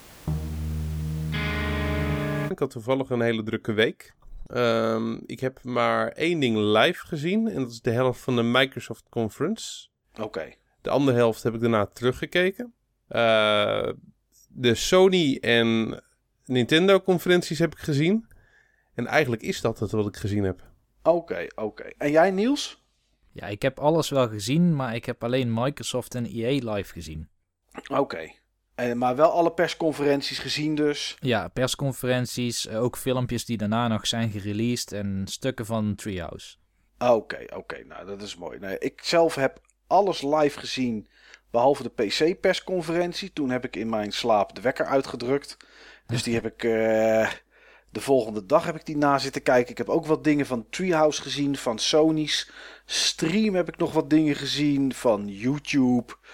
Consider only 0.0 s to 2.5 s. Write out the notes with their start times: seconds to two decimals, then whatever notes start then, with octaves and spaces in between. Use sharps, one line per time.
0.28 D#2
1.34 D3 G#3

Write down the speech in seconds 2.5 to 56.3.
Ik had toevallig een hele drukke week. Ehm, ik heb maar één ding live gezien. En dat is de helft van de Microsoft Conference. Oké. De andere helft heb ik daarna teruggekeken. De Sony en Nintendo conferenties heb ik gezien. En eigenlijk is dat het wat ik gezien heb. Oké, oké. En jij, Niels? Ja, ik heb alles wel gezien, maar ik heb alleen Microsoft en EA live gezien. Oké. En Maar wel alle persconferenties gezien dus. Ja, persconferenties, eh, ook filmpjes die daarna nog zijn gereleased en stukken van Treehouse. Oké, oké. Nou, dat is mooi. Nee, ik zelf heb alles live gezien, behalve de PC-persconferentie. Toen heb ik in mijn slaap de wekker uitgedrukt. Dus die heb ik... eh, de volgende dag heb ik die na zitten kijken. Ik heb ook wat dingen van Treehouse gezien, van Sony's stream heb ik nog wat dingen gezien, van YouTube.